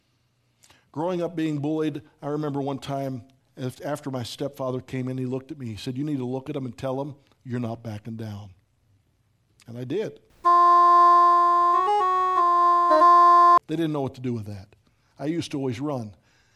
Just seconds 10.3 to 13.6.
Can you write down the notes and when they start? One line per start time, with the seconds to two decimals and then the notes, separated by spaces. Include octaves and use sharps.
10.45 F4
11.73 F#4
11.87 G#4
12.00 F#4
12.36 F4
12.90 D#4
13.00 F4